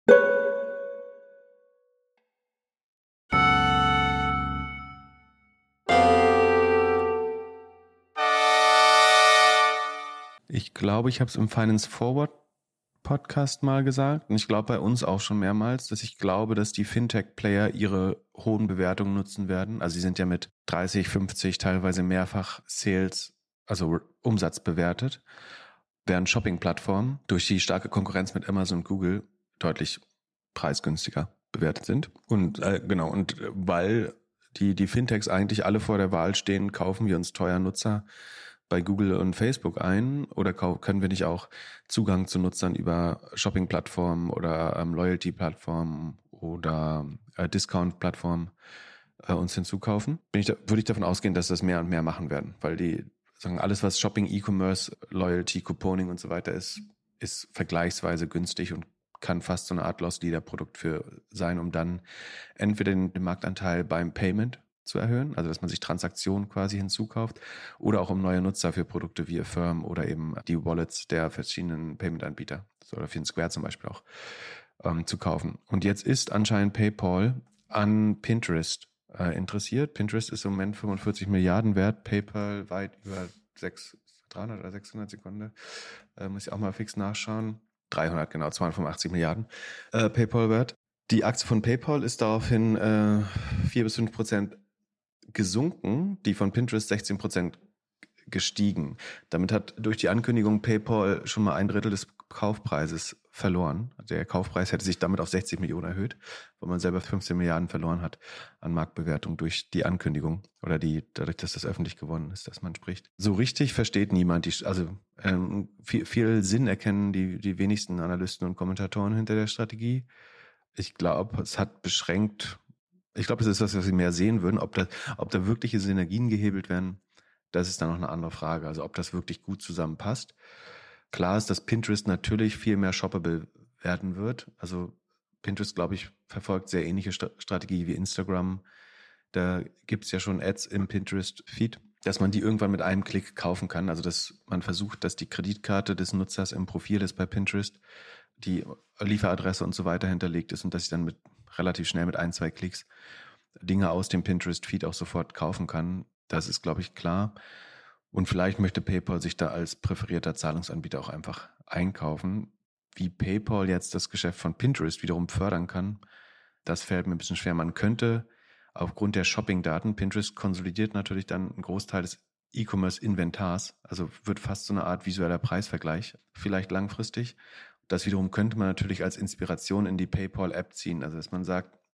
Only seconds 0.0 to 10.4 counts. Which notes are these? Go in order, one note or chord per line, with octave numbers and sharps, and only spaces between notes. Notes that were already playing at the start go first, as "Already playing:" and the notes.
B4 C#5
C#2 F#2 B2 A4 F#5 E6 C#7
F2 B3 F#4 G4 A4 F5
D4 A4 D#5 F#5 D6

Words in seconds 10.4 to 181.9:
Ich glaube, ich habe es im Finance Forward Podcast mal gesagt und ich glaube bei uns auch schon mehrmals, dass ich glaube, dass die Fintech-Player ihre hohen Bewertungen nutzen werden. Also sie sind ja mit 30, 50, teilweise mehrfach Sales, also Umsatz bewertet während Shopping-Plattformen durch die starke Konkurrenz mit Amazon und Google deutlich preisgünstiger bewertet sind. Und äh, genau, und äh, weil die, die Fintechs eigentlich alle vor der Wahl stehen, kaufen wir uns teuer Nutzer bei Google und Facebook ein oder können wir nicht auch Zugang zu Nutzern über Shopping-Plattformen oder ähm, Loyalty-Plattformen oder äh, Discount-Plattformen äh, uns hinzukaufen? Bin ich da, würde ich davon ausgehen, dass das mehr und mehr machen werden, weil die sagen, alles was Shopping, E-Commerce, Loyalty, Couponing und so weiter ist, ist vergleichsweise günstig und kann fast so eine Art Loss Leader Produkt für sein, um dann entweder den, den Marktanteil beim Payment zu erhöhen, also dass man sich Transaktionen quasi hinzukauft, oder auch um neue Nutzer für Produkte wie Affirm oder eben die Wallets der verschiedenen Payment-Anbieter, oder für Square zum Beispiel auch, ähm, zu kaufen. Und jetzt ist anscheinend PayPal an Pinterest äh, interessiert. Pinterest ist im Moment 45 Milliarden wert, PayPal weit über 6, 300 oder 600 Sekunden. Äh, muss ich auch mal fix nachschauen. 300, genau, 285 Milliarden äh, PayPal wert. Die Aktie von PayPal ist daraufhin äh, 4 bis 5 Prozent gesunken, die von Pinterest 16 Prozent gestiegen. Damit hat durch die Ankündigung PayPal schon mal ein Drittel des Kaufpreises verloren. Der Kaufpreis hätte sich damit auf 60 Millionen erhöht, weil man selber 15 Milliarden verloren hat an Marktbewertung durch die Ankündigung oder die dadurch, dass das öffentlich gewonnen ist, dass man spricht. So richtig versteht niemand die, also ähm, viel, viel Sinn erkennen die die wenigsten Analysten und Kommentatoren hinter der Strategie. Ich glaube, es hat beschränkt. Ich glaube, es ist das, was sie mehr sehen würden, ob da, ob da wirkliche Synergien gehebelt werden das ist dann noch eine andere Frage. Also ob das wirklich gut zusammenpasst. Klar ist, dass Pinterest natürlich viel mehr shoppable werden wird. Also Pinterest, glaube ich, verfolgt sehr ähnliche Strategie wie Instagram. Da gibt's ja schon Ads im Pinterest-Feed, dass man die irgendwann mit einem Klick kaufen kann. Also dass man versucht, dass die Kreditkarte des Nutzers im Profil ist bei Pinterest, die Lieferadresse und so weiter hinterlegt ist und dass ich dann mit relativ schnell mit ein, zwei Klicks Dinge aus dem Pinterest-Feed auch sofort kaufen kann. Das ist, glaube ich, klar. Und vielleicht möchte PayPal sich da als präferierter Zahlungsanbieter auch einfach einkaufen. Wie PayPal jetzt das Geschäft von Pinterest wiederum fördern kann, das fällt mir ein bisschen schwer. Man könnte aufgrund der Shopping-Daten, Pinterest konsolidiert natürlich dann einen Großteil des E-Commerce-Inventars, also wird fast so eine Art visueller Preisvergleich, vielleicht langfristig. Das wiederum könnte man natürlich als Inspiration in die PayPal-App ziehen, also dass man sagt,